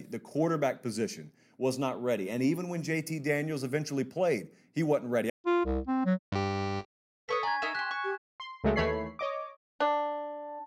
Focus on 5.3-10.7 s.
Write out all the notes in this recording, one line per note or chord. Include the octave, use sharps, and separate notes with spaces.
F4
C2
C4
F#3
G2 G4
A4 B4 C#5 C#6 D#6 B6
D4 G#5 A#5 G#6
D#4 A#4 E5 G#5 E7
G4 C6 F#6
C#6
G4
C6
C#2 F#3 G#3 A3
D#2 E3 A3 C#5 B5 C7
C#5 D#5 D6
D4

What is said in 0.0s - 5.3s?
The quarterback position was not ready. And even when JT Daniels eventually played, he wasn't ready.